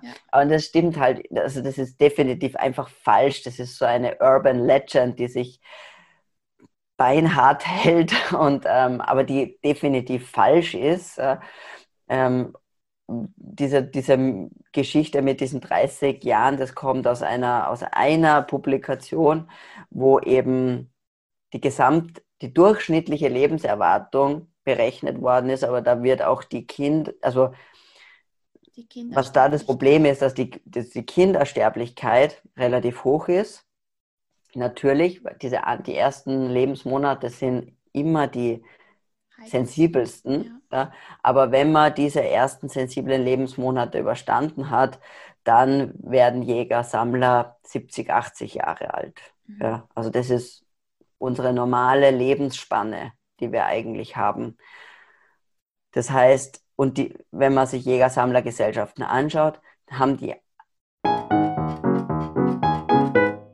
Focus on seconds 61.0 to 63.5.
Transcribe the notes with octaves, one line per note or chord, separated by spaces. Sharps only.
A#1 G#5
G#2 D#3 F#5
D#2
C#3 F#3 A#3
D#2
C#3 F#3 B3
D#2 G#5
C#3 G#3 B3 G#5
G#2 B4